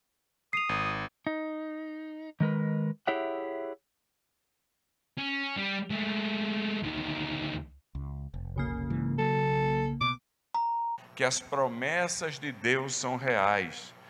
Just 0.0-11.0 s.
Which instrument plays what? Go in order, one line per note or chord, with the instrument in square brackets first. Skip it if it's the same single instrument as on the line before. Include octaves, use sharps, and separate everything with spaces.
[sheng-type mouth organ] D#6 [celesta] C7 F7
[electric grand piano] G#1
[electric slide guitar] D#4
D#3 G#3 A#4 B4
E4 G4 G#4 C#5 E5 F#5
[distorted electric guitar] C#4
G3
G#3 A3
D2 D#3
[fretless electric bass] C#2
F1
[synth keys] B1 C#3 A#3
[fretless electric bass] G#2 E3
[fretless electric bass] F#3 [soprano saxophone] A4
[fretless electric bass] B2 [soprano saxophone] D6
[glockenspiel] A#5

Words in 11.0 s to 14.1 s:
que as promessas de Deus são reais,